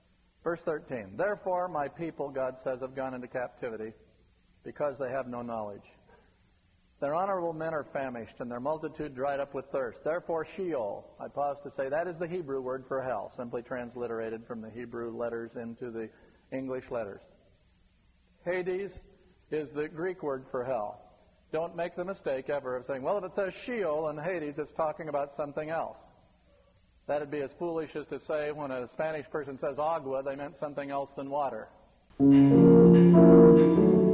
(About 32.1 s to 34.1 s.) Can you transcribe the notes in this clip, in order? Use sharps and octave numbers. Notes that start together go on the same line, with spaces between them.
C#3
F3 A#3
F3
A#3 C#4 E4
D#3
F#3 A3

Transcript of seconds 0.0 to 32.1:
Verse 13. Therefore my people, God says, have gone into captivity because they have no knowledge. Their honorable men are famished, and their multitude dried up with thirst. Therefore, Sheol, I pause to say, that is the Hebrew word for hell, simply transliterated from the Hebrew letters into the English letters. Hades is the Greek word for hell. Don't make the mistake ever of saying, well, if it says Sheol and Hades, it's talking about something else. That'd be as foolish as to say when a Spanish person says agua, they meant something else than water.